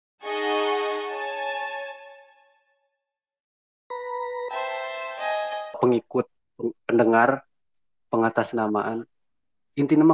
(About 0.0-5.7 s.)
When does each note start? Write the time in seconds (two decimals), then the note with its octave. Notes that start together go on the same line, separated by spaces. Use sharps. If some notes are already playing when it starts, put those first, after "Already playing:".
0.25 D#4 G#4 D#5 F#5 A5 C#6
1.09 C#5 G#5 A5
3.90 B4 A#5 B5
4.51 C5 E5 G5 A5
5.19 D#5 G#5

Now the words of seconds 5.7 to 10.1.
pengikut pendengar pengatasnamaan inti nama